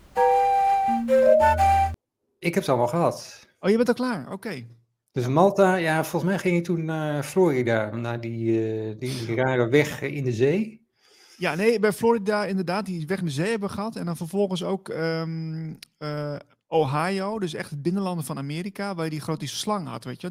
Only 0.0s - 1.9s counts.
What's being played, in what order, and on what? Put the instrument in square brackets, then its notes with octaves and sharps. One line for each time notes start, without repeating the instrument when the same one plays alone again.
[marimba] B4 A#5 G#6 [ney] G5
[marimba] A#3
[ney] C5
[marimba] D5 D#5
[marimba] E2 F#6 [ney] A5
[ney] G5